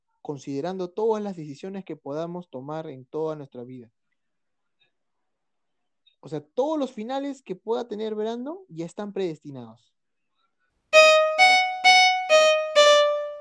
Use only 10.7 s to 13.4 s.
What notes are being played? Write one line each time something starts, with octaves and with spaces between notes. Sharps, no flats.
D#5
F#5
F#5
D#5
D5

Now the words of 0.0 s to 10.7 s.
considerando todas las decisiones que podamos tomar en toda nuestra vida. O sea, todos los finales que pueda tener Brandon ya están predestinados.